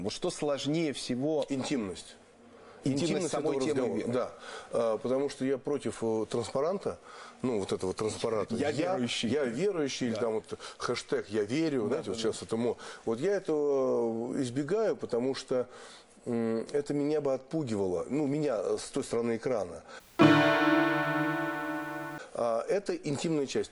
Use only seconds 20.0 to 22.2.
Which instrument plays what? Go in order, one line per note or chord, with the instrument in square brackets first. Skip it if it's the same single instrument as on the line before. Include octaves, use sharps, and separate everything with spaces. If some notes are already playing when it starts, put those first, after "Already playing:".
[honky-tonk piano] D3 D#3 E4